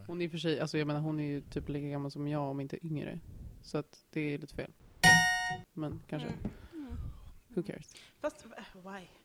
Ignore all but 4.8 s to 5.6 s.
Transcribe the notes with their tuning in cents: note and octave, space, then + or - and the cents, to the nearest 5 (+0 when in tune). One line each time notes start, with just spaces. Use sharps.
F#5 -25 A#5 +0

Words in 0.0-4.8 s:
Hon är i för sig, alltså jag menar hon är ju typ lika gammal som jag om inte yngre. Så att det är lite fel.